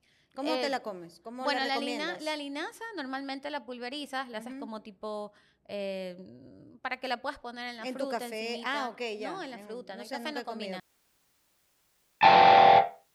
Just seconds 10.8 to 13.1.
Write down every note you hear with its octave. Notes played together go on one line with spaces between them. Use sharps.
B4 E5 F5 G5 A5